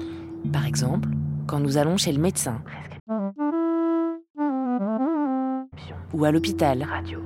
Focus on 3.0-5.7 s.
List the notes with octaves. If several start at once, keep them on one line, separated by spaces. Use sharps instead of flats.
A3
G3
D4
E4
D4
C4
B3
G3
A3
C4
E4
D4
C4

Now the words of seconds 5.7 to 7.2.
ou à l'hôpital,